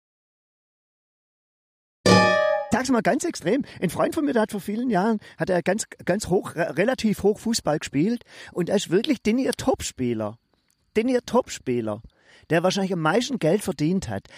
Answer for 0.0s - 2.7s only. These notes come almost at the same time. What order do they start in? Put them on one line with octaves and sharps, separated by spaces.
D5 D#5 G#5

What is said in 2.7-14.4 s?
sag's mal ganz extrem. Ein Freund von mir, der hat vor vielen Jahren, hat er ganz, ganz hoch, re- relativ hoch Fußball gespielt und er ist wirklich den ihr Topspieler. Den ihr Topspieler, der wahrscheinlich am meisten Geld verdient hat.